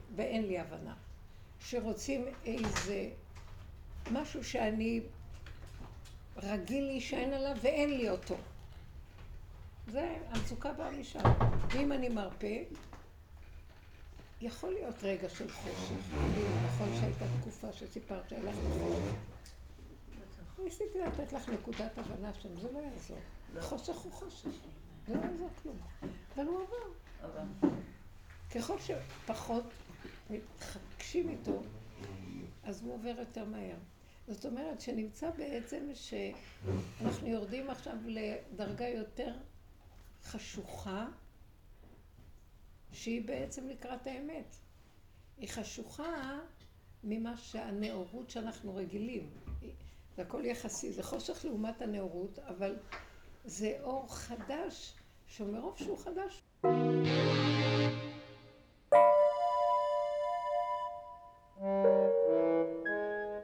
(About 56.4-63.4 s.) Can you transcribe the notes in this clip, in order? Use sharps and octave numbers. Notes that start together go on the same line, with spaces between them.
D#3 B3 F#4 A#4 F5
A#2 D4 G#4 C5
D5 F5 B5
G3
A#4 C#5
E3
G#3 G#6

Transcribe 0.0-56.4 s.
ואין לי הבנה. שרוצים איזה משהו שאני רגיל להישען עליו ואין לי אותו. זה, המצוקה באה משם. ואם אני מרפה, יכול להיות רגע של חושך. נכון שהייתה תקופה שסיפרת שהיה לך חושך. ניסיתי לתת לך נקודת הבנה שם, זה לא יעזור. חושך הוא חושך. זה לא יעזור כלום. אבל הוא עבר. ככל שפחות מתחקשים איתו, אז הוא עובר יותר מהר. זאת אומרת שנמצא בעצם שאנחנו יורדים עכשיו לדרגה יותר חשוכה, שהיא בעצם לקראת האמת. היא חשוכה ממה שהנאורות שאנחנו רגילים. זה הכל יחסי, זה חושך לעומת הנאורות, אבל זה אור חדש, שמרוב שהוא חדש